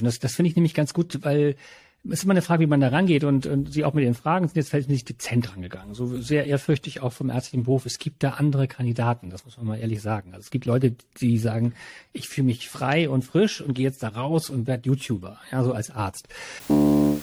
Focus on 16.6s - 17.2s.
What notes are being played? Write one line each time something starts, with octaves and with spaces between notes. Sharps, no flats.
D2